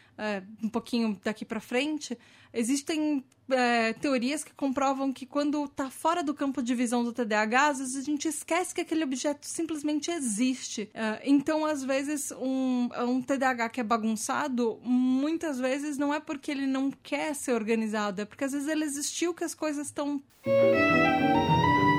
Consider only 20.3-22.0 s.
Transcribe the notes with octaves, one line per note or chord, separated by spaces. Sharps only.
A#2 C#5
A#3 E4 G4
G2 E5
E3 B3
G2 G5
D3 A#3 C#4 E4
F#1 A#5
E2 B2
G2 B5
D3 G3